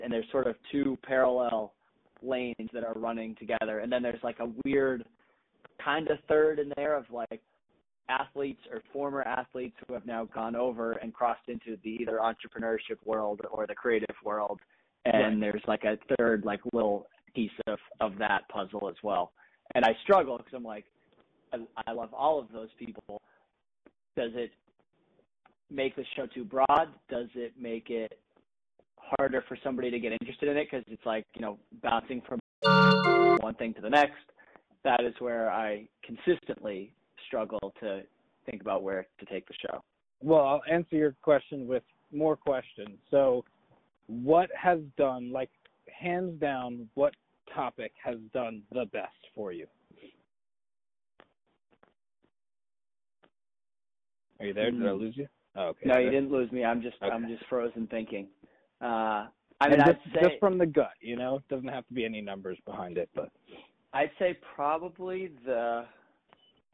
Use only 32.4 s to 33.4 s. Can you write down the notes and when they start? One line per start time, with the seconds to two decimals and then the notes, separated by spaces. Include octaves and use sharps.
32.64 D3 F#3 A#5 D6 F6 F#6
33.04 F4 G4 F5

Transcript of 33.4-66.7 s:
one thing to the next? That is where I consistently struggle to think about where to take the show. Well, I'll answer your question with more questions. So, what has done like hands down what topic has done the best for you? Are you there? Did I hmm. lose you? Oh, okay. No, you didn't lose me. I'm just okay. I'm just frozen thinking. Uh, I mean, just, say just from the gut, you know, it doesn't have to be any numbers behind it, but I'd say probably the